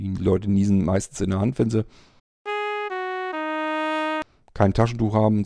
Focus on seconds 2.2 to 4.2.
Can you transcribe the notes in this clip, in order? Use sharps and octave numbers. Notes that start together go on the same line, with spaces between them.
G#4
F#4
D#4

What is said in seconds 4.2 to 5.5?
kein Taschentuch haben.